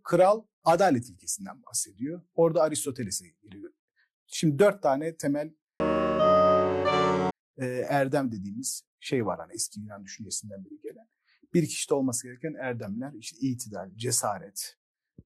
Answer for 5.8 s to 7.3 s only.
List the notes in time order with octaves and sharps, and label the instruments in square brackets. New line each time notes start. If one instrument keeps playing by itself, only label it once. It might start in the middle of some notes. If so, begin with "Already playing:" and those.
Already playing: [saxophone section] D#2 D#3 F#3
F#2 D3 F#3 D#5
F#2 D3 F#3 D5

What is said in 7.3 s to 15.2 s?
e, erdem dediğimiz şey var hani eski Yunan düşüncesinden biri gelen. Bir kişide olması gereken erdemler işte itidal, cesaret,